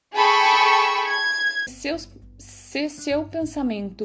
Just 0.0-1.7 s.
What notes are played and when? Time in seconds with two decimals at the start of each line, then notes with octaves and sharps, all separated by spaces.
0.15 G#4 A4 G5 B5 C#6 E6
1.07 G#6